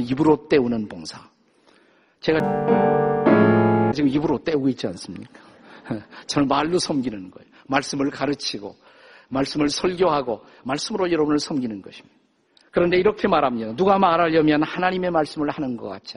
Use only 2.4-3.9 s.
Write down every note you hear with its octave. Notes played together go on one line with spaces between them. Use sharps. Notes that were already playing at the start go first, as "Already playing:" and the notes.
Already playing: D3 G3 A#3
D3 G3 A#3
A2 F3 G#3 C#4 E4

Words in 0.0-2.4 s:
입으로 때우는 봉사. 제가